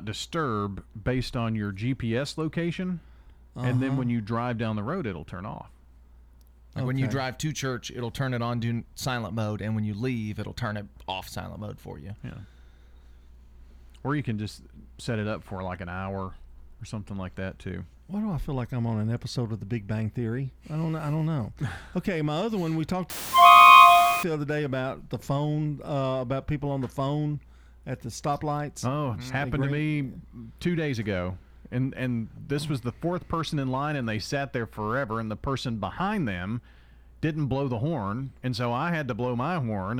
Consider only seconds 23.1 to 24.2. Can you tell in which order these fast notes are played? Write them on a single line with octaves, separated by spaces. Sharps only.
C6 F5 C#6 D#6